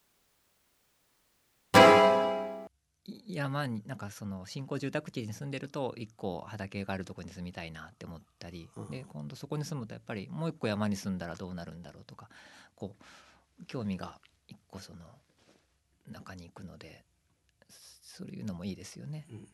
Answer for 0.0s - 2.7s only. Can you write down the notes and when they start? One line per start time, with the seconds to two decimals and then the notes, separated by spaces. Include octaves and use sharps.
1.74 G3 C4 E4 G#4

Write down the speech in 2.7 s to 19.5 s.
い山になんかその新興住宅地に住んでると一個畑があるところに住みたいなって思ったり、うん。で今度そこに住むとやっぱりもう一個山に住んだらどうなるんだろうとかこう興味が一個その中に行くのでそういうのもいいですよね。